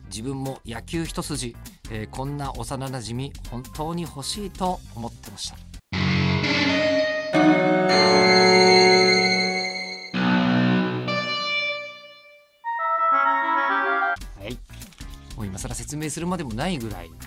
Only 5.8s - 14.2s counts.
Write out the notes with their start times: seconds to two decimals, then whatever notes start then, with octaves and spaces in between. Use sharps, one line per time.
5.93 F#2 C#3
6.43 C#4 D4
6.70 D#5
7.33 E2 F#3 D#4 F#5
7.89 G2 A#2 A3 C7 C#7
10.14 B1
11.08 D5
12.65 A#5
12.79 E5
12.98 E5
13.13 C#4
13.26 A#5
13.42 E4
13.55 C#4
13.70 G4
13.86 F5
14.01 G5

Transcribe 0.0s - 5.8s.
自分も野球一筋、えーこんな幼なじみ本当に欲しいと思ってました。